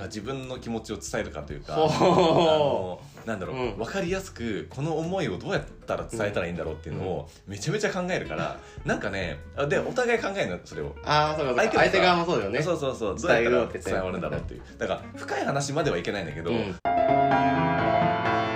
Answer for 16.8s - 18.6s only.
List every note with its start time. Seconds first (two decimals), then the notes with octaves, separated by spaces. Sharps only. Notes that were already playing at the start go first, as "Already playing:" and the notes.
16.85 F2 F5
16.97 E5
17.08 C#3 F5
17.31 F2 F5
17.55 E3
17.78 A2 F5
17.86 E5
17.94 F5
18.02 F3
18.25 A2 F5